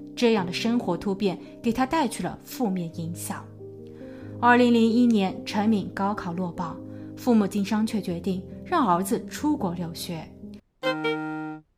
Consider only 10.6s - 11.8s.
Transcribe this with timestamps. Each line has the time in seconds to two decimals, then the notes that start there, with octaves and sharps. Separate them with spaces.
10.84 D#3 C5
11.05 A#4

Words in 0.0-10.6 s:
这样的生活突变给他带去了负面影响。二零零一年，陈敏高考落榜，父母经商却决定让儿子出国留学。